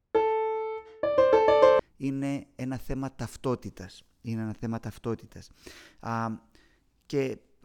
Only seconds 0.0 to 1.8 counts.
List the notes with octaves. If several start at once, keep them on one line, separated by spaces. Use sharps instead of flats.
A4
D5
C5
A4
D5
C5